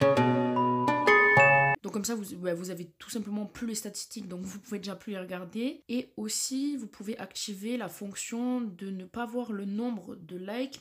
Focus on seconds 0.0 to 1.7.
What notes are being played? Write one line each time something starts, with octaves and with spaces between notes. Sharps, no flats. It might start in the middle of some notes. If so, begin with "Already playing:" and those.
C#3
B2
B5
D4
G#4 C6 A6 C#7
C#3 G#5 E7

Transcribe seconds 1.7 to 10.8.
Donc comme ça, vous, vous avez tout simplement plus les statistiques, donc vous pouvez déjà plus les regarder. Et aussi, vous pouvez activer la fonction de ne pas voir le nombre de likes,